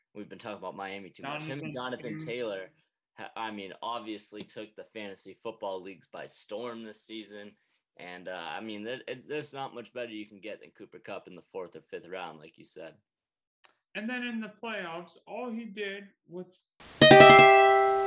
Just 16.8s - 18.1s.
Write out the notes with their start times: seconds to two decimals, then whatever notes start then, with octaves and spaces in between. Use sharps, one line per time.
17.02 D#5
17.11 G4
17.20 E5
17.29 C6
17.39 E5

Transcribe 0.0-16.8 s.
we've been talking about Miami too much. Him and Jonathan Taylor, I mean, obviously took the fantasy football leagues by storm this season. And uh, I mean, there's, there's not much better you can get than Cooper Kupp in the fourth or fifth round, like you said. And then in the playoffs, all he did was